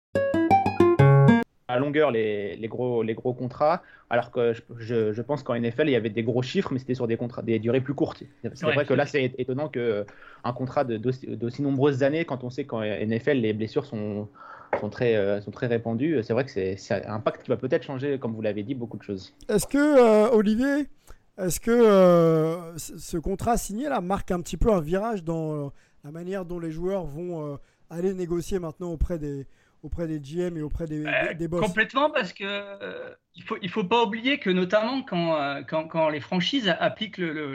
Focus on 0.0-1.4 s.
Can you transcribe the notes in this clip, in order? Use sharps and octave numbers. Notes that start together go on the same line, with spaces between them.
C#5
E4
G5
G#5
F4
C#3
A#3